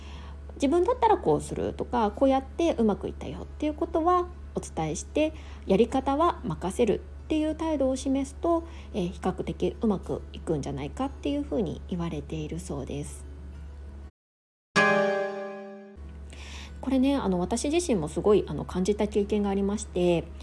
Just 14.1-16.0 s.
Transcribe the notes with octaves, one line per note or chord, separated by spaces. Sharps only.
G#3 G4 D5 G#5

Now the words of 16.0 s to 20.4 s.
これねあの私自身もすごいあの感じた経験がありまして、